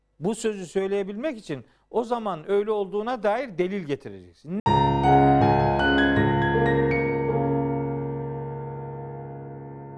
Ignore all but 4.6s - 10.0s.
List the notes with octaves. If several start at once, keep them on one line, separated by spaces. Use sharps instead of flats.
C#2 A#5
C#3 G#3 F#5
C#2 G#5
G#5
C#3 G#3 F#6
G#6
C#2 A#6
G#6
C#3 A#3
A#6
C#2 C#7
C#3 A#3